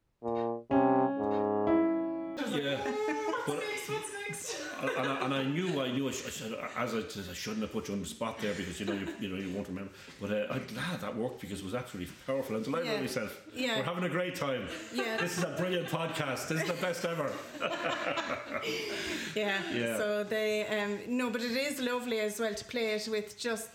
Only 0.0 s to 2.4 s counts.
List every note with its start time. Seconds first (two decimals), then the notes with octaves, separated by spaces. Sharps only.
0.23 A#2
0.71 C3 C#4
1.19 G#2
1.67 E4